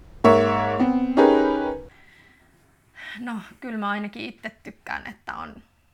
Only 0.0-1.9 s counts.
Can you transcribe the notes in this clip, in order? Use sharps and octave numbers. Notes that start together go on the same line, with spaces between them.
G#2 A#3 C#5 E5
B3 C4
C#4 D#4 G4 G#4 A#4 B4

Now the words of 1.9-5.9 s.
No, kyllä mä ainakin itse tykkään, että on